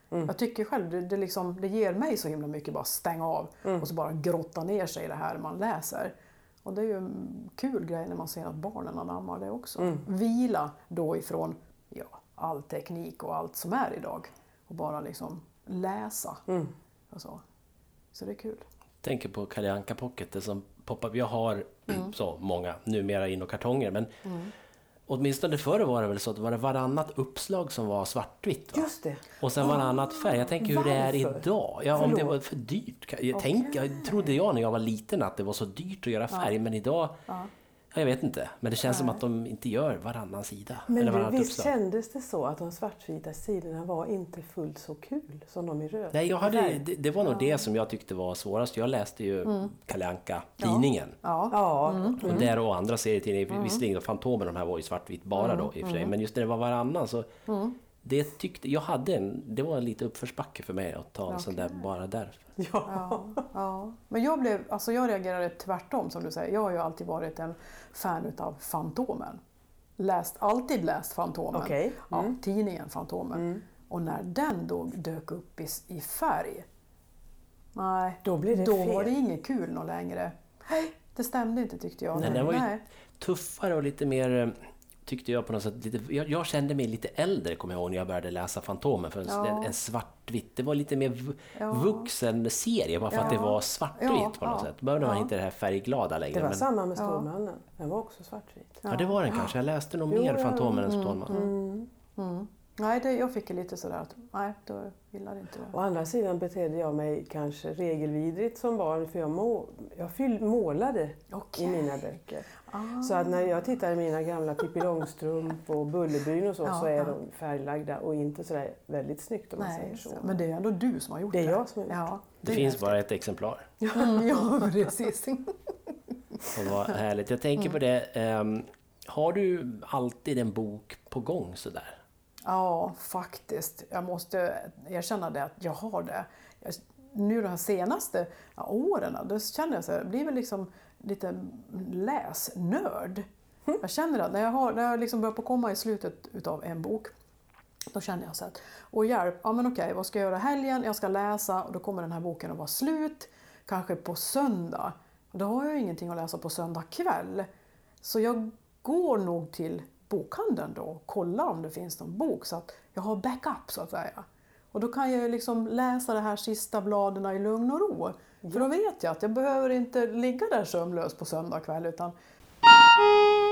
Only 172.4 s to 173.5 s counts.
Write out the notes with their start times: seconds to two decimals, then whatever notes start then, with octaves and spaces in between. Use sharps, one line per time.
172.64 A#5 F6
172.98 G#4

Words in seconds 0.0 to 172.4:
Jag tycker själv det, det, liksom, det ger mig så himla mycket bara stänga av och så bara grotta ner sig i det här man läser. Och det är ju en kul grej när man ser att barnen anammar det också. Vila då ifrån ja, all teknik och allt som är idag och bara liksom läsa. Och så. så det är kul. Tänker på Kalle Anka Pocket, det som poppar Jag har så många numera in och kartonger, men åtminstone förr var det väl så att det var varannat uppslag som var svartvitt. Va? Just det. Och sen varannat färg. Jag tänker hur det är Varför? idag. Ja, om det var för dyrt. Jag, tänk, jag trodde jag när jag var liten att det var så dyrt att göra färg, men idag... Ja. Jag vet inte, men det känns som att de inte gör varannan sida. Men eller du, varannat visst uppslag. kändes det så att de svartvita sidorna var inte fullt så kul som de i röd? Nej, jag hade, det, det var nog det som jag tyckte var svårast. Jag läste ju Kalle Anka tidningen Ja. Ja, Och där och andra serietidningar, visserligen då Fantomen, de här var ju svartvitt bara då i och för sig. Men just när det var varannan så... Det tyckte, jag hade en, det var en lite uppförsbacke för mig att ta en sån där bara därför. ja. Ja, ja. Men jag, blev, alltså jag reagerade tvärtom som du säger. Jag har ju alltid varit en fan utav Fantomen. Läst, alltid läst Fantomen. Okej. Ja, tidningen Fantomen. Och när den då dök upp i, i färg. Nej, Då blir det då fel. var det inget kul något längre. Nej, det stämde inte tyckte jag. Nej, den var ju Nej. tuffare och lite mer, eh, tyckte jag på något sätt, lite, jag, jag kände mig lite äldre kommer jag ihåg när jag började läsa Fantomen. För en, Ja. en, en svartvitt, det var lite mer Ja. vuxen serie bara för att det Ja. var svartvitt Ja, på något ja. sätt. Behövde man Ja. inte det här färgglada längre. Det var men, samma med Stålmannen. Den var också svartvit. ja, det var den kanske. Jag läste nog mer ja, Fantomen än Stålmannen. Nej, det, jag fick ju lite sådär att nej, då gillade inte det. Å andra sidan betedde jag mig kanske regelvidrigt som barn för jag, må, jag fyll, målade Okej. i mina böcker. Ah. Så att när jag tittar i mina gamla Pippi Långstrump och Bullerbyn och så, Ja, så är ja. de färglagda och inte sådär väldigt snyggt om man Nej, säger just så. det. men det är ändå du som har gjort Det det. är jag som har gjort ja, Det är finns bara ett exemplar. Mm, ja, precis. Och vad härligt. Jag tänker på det, ehm, har du alltid en bok på gång sådär? Ja, faktiskt. Jag måste erkänna det att jag har det. Jag, nu de senaste åren, då känner jag så här, jag blir väl liksom lite läsnörd. Jag känner att när jag, har, när jag liksom börjar på komma i slutet utav en bok, då känner jag så att, och hjälp, ja men okej, vad ska jag göra helgen? Jag ska läsa och då kommer den här boken att vara slut, kanske på söndag. Och då har jag ingenting att läsa på söndag kväll. Så jag går nog till bokhandeln då och kollar om det finns någon bok så att jag har backup så att säga. Och då kan jag liksom läsa de här sista bladen i lugn och ro. För då vet jag att jag behöver inte ligga där sömnlös på söndag kväll utan